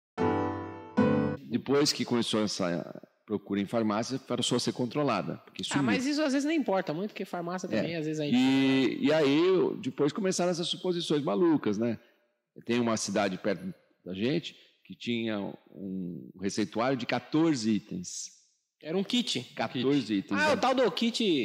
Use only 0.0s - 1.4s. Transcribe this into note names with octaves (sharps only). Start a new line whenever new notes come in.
G2 E3 B3 A4
G2 D3 A3 C4 B4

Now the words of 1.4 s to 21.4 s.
depois que começou essa procura em farmácia, passou a ser controlada. Porque Ah, mas isso às vezes nem importa muito, porque farmácia também, às vezes a gente. E, e aí, depois começaram essas suposições malucas, né? Tem uma cidade perto da gente que tinha um receituário de 14 itens. Era um kit. 14 itens. Ah, o tal do kit.